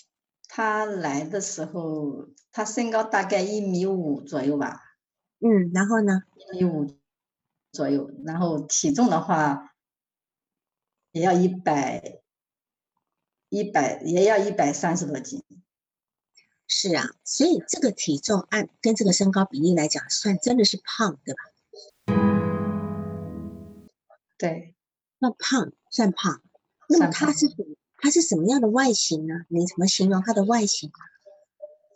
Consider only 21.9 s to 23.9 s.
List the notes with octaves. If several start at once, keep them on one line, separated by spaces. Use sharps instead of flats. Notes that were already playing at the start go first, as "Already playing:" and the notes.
E2 G2 E3 G#3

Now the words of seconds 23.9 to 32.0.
对，算胖，算胖。那么他是他是什么样的外形呢？你怎么形容他的外形？